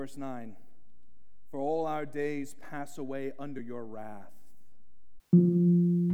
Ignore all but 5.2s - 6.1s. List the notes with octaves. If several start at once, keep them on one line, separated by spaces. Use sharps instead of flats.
F3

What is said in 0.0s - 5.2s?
verse 9. For all our days pass away under your wrath.